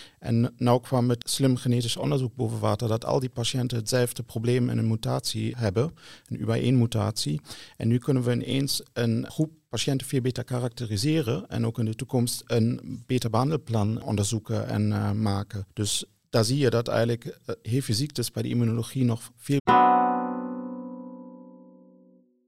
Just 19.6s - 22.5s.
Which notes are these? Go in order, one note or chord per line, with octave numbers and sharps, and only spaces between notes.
F#3 B3 C4 D4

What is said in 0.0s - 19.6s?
En nou kwam met slim genetisch onderzoek boven water dat al die patiënten hetzelfde probleem en een mutatie hebben, een über mutatie. En nu kunnen we ineens een groep patiënten veel beter karakteriseren en ook in de toekomst een beter behandelplan onderzoeken en uh, maken. Dus daar zie je dat eigenlijk uh, heel veel ziektes bij de immunologie nog veel